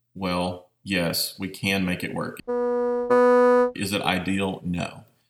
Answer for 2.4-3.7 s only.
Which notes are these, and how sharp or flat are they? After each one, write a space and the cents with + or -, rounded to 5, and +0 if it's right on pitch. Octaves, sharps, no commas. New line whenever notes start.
B3 -25
B3 +0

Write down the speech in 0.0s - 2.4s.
Well, yes, we can make it work.